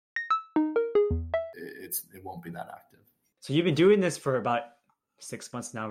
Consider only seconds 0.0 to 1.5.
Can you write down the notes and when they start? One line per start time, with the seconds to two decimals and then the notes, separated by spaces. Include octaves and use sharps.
0.16 A#6
0.31 E6
0.56 D#4
0.76 A#4
0.95 G#4
1.11 E2
1.34 E5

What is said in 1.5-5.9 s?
it's it won't be that active. So you've been doing this for about six months now,